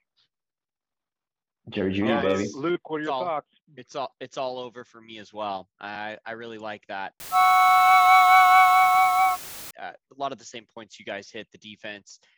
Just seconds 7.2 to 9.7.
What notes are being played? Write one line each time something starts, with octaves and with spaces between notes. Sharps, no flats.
F#5 C#6 E6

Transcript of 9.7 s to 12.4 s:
Uh, a lot of the same points you guys hit. The defense.